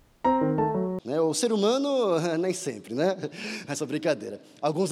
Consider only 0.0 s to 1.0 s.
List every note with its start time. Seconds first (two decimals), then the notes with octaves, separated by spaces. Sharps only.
0.24 C4 A#5
0.41 D#3
0.58 A3 A5
0.74 F#3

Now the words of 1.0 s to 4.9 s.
Né? O ser humano nem sempre, né? Essa brincadeira. Alguns